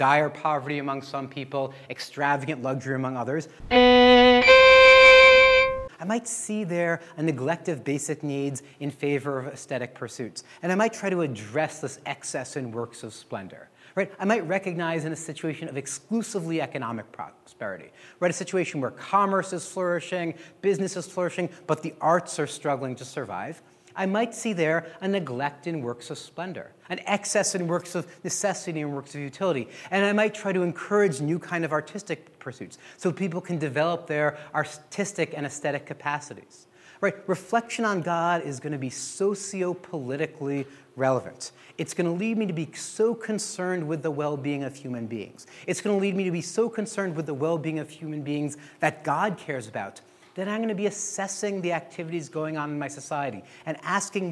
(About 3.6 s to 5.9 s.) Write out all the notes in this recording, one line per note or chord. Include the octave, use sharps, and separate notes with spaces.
B3
C5 D7